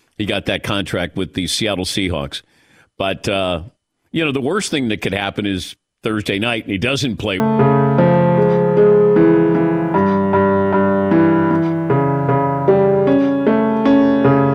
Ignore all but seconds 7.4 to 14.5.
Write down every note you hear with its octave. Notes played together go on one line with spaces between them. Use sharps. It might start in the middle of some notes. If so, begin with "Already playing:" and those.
Already playing: C#3 A3
C#3
F3
G#3
G#3
E3
E3
G2
G2
G2
E3
E3
C#3
C#3
G3
C#4
A3
C#4
C#3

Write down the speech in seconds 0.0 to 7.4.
He got that contract with the Seattle Seahawks. But, uh, you know, the worst thing that could happen is Thursday night and he doesn't play